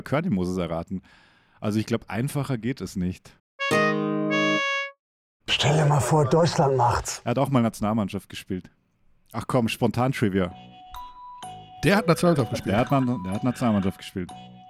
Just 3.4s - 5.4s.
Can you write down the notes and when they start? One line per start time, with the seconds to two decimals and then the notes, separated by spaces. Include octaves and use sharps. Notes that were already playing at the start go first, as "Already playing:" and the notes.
3.60 C#5
3.71 D#3 G#3 D#4 D#5
4.31 C#5